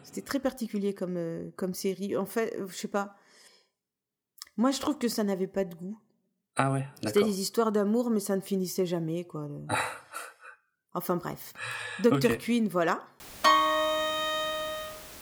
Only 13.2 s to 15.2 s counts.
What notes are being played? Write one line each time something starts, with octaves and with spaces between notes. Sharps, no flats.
D#4 D#5 C6 C#6